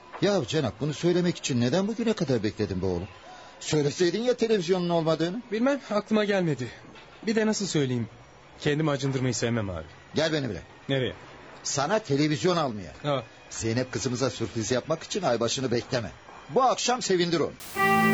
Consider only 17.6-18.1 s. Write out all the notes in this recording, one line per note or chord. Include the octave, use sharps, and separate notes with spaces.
A2 E3 G4